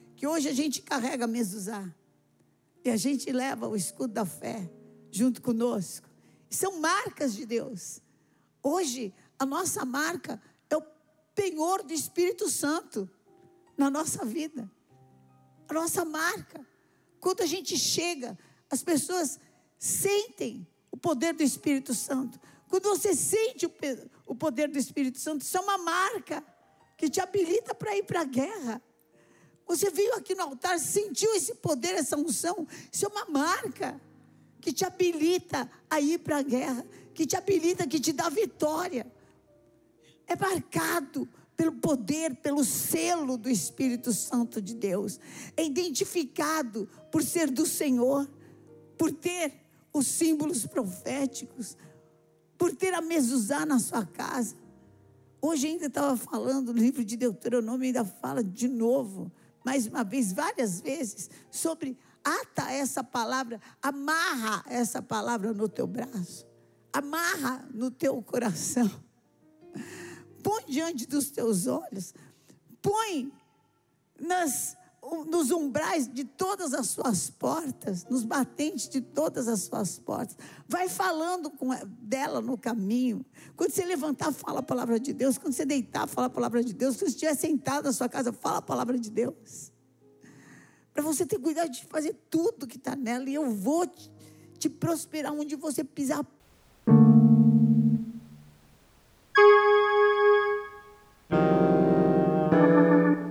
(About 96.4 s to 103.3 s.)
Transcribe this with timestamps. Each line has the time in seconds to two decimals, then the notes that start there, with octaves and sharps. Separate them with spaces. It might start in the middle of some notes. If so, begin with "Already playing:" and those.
96.87 D3 A3 A#3
99.35 G#4 C#6 G#6
101.32 C2 D#3 F3 F#3
102.52 E3 F3 D4 G#4 A4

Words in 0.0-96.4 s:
que hoje a gente carrega a mezuzá. E a gente leva o escudo da fé junto conosco. São marcas de Deus. Hoje, a nossa marca é o penhor do Espírito Santo na nossa vida. A nossa marca. Quando a gente chega, as pessoas sentem o poder do Espírito Santo. Quando você sente o poder do Espírito Santo, isso é uma marca que te habilita para ir para a guerra. Você veio aqui no altar, sentiu esse poder, essa unção. Isso é uma marca que te habilita a ir para a guerra, que te habilita, que te dá vitória. É marcado pelo poder, pelo selo do Espírito Santo de Deus. É identificado por ser do Senhor, por ter os símbolos proféticos, por ter a mezuzá na sua casa. Hoje ainda estava falando, no livro de Deuteronômio ainda fala de novo mais uma vez, várias vezes, sobre ata essa palavra, amarra essa palavra no teu braço, amarra no teu coração, põe diante dos teus olhos, põe nas nos umbrais de todas as suas portas, nos batentes de todas as suas portas. Vai falando com dela no caminho. Quando você levantar, fala a palavra de Deus. Quando você deitar, fala a palavra de Deus. Quando você estiver sentado na sua casa, fala a palavra de Deus. Para você ter cuidado de fazer tudo que está nela. E eu vou te, te prosperar onde você pisar